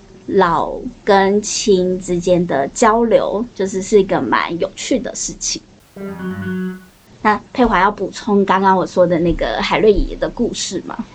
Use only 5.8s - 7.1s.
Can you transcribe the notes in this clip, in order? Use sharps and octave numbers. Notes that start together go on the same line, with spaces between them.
G3
F2
F#3
G2
F#3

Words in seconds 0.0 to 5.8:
老跟亲之间的交流，就是是一个蛮有趣的事情。